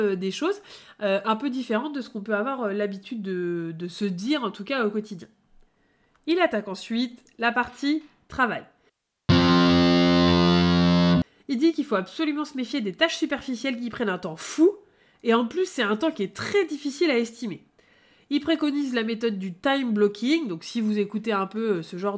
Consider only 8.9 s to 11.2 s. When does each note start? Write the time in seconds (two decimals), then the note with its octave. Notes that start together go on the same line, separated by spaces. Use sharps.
9.30 F3 C4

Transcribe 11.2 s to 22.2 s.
Il dit qu'il faut absolument se méfier des tâches superficielles qui prennent un temps fou, et en plus c'est un temps qui est très difficile à estimer. Il préconise la méthode du time blocking, donc si vous écoutez un peu ce genre